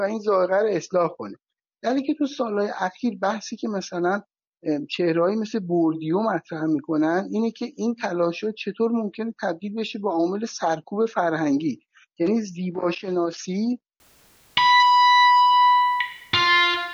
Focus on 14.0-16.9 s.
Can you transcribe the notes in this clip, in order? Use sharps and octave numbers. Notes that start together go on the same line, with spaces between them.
B5
F4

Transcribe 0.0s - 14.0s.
و این ظاهره رو اصلاح کنه. در که تو سالهای اخیر بحثی که مثلا چهرهایی مثل بوردیو مطرح می‌کنن اینه که این تلاشات چطور ممکنه تبدیل بشه با عامل سرکوب فرهنگی. یعنی زیباشناسی